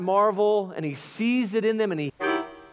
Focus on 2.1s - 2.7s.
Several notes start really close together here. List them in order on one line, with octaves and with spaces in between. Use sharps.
F#3 D#3 G4 E4